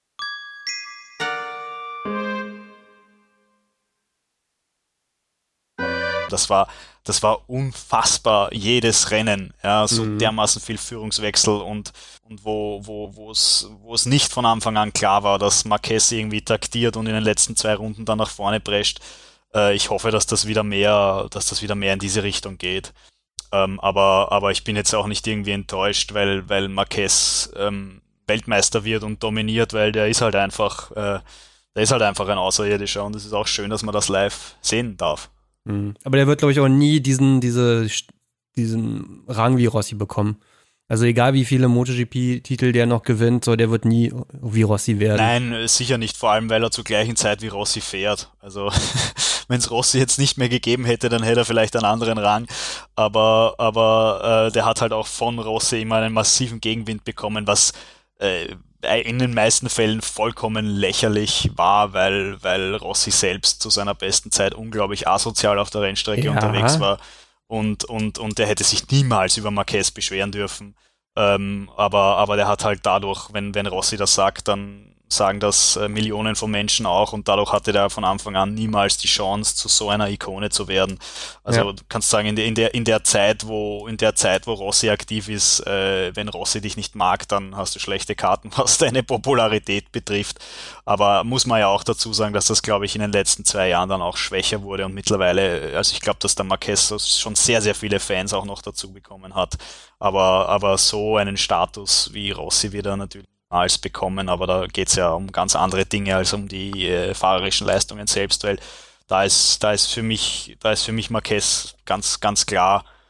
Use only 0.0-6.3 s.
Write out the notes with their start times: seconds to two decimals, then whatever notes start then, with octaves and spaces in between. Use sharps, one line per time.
0.19 D6 G#6
0.67 B6 C7 D#7
1.20 A#4 D5 F#5 D6
2.05 G#3 C5
5.79 F2 B4 C#5 D5 G6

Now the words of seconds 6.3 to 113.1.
Das war, das war unfassbar jedes Rennen, ja, so mhm. dermaßen viel Führungswechsel und und wo wo wo es wo es nicht von Anfang an klar war, dass Marquez irgendwie taktiert und in den letzten zwei Runden dann nach vorne prescht. Äh, ich hoffe, dass das wieder mehr, dass das wieder mehr in diese Richtung geht. Ähm, aber aber ich bin jetzt auch nicht irgendwie enttäuscht, weil weil Marquez ähm, Weltmeister wird und dominiert, weil der ist halt einfach, äh, der ist halt einfach ein Außerirdischer und es ist auch schön, dass man das live sehen darf. Mhm. Aber der wird, glaube ich, auch nie diesen, diese, diesen Rang wie Rossi bekommen. Also egal wie viele MotoGP-Titel der noch gewinnt, so der wird nie wie Rossi werden. Nein, sicher nicht, vor allem weil er zur gleichen Zeit wie Rossi fährt. Also wenn es Rossi jetzt nicht mehr gegeben hätte, dann hätte er vielleicht einen anderen Rang. Aber, aber äh, der hat halt auch von Rossi immer einen massiven Gegenwind bekommen, was äh, in den meisten Fällen vollkommen lächerlich war, weil, weil Rossi selbst zu seiner besten Zeit unglaublich asozial auf der Rennstrecke ja. unterwegs war und, und, und der hätte sich niemals über Marquez beschweren dürfen. Ähm, aber, aber der hat halt dadurch, wenn, wenn Rossi das sagt, dann sagen das äh, Millionen von Menschen auch und dadurch hatte der von Anfang an niemals die Chance, zu so einer Ikone zu werden. Also ja. du kannst sagen, in der, in der, in der Zeit, wo, in der Zeit, wo Rossi aktiv ist, äh, wenn Rossi dich nicht mag, dann hast du schlechte Karten, was deine Popularität betrifft. Aber muss man ja auch dazu sagen, dass das, glaube ich, in den letzten zwei Jahren dann auch schwächer wurde und mittlerweile, also ich glaube, dass der Marquez schon sehr, sehr viele Fans auch noch dazu bekommen hat. Aber, aber so einen Status wie Rossi wird er natürlich als bekommen, aber da geht es ja um ganz andere Dinge als um die äh, fahrerischen Leistungen selbst, weil da ist, da ist für mich, da ist für mich Marquez ganz, ganz klar,